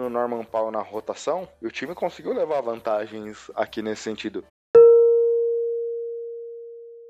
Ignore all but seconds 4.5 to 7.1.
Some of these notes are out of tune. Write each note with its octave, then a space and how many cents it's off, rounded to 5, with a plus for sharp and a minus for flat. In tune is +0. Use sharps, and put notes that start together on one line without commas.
A#4 +0